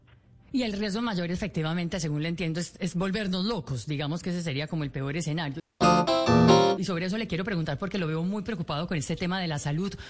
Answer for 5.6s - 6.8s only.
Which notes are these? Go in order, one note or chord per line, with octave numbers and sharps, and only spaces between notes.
D2 F3 D4 F5 D#6
C4 E4
E2 A#2 A5 D6
G3 C4 C#4 F4 A#4